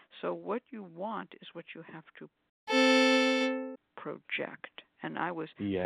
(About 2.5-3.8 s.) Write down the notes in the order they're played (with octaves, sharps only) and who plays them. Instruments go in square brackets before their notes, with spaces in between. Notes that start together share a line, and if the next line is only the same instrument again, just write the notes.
[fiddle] C4 A4